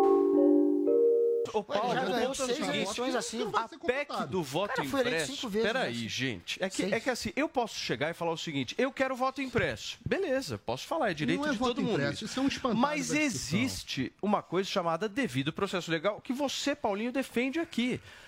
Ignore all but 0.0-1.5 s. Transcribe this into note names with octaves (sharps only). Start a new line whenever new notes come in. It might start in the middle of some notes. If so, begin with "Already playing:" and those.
Already playing: D4 F4 G4 A4 G5
D4 F4 C#5
G4 A#4 D5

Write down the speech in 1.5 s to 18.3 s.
Mas, ô, Paulo, já o ganhou é o seis seguinte, eleições assim. A PEC do voto Cara, impresso. Peraí, gente. É que, Seis. é que assim, eu posso chegar e falar o seguinte: eu quero voto impresso. Beleza, posso falar, é direito Não é de voto todo mundo. impresso, isso é um espantalho Mas discussão. Existe uma coisa chamada devido processo legal que você, Paulinho, defende aqui.